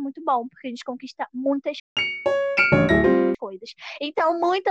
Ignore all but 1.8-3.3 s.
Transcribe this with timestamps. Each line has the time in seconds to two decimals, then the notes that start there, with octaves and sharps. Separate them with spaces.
1.97 C#7 F7
2.26 C#5
2.57 F6 C#7 D7 E7
2.72 A1 G2 C#5
2.89 D1 E4 A#6
3.04 G3 C4 F4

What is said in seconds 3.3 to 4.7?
coisas. Então, muito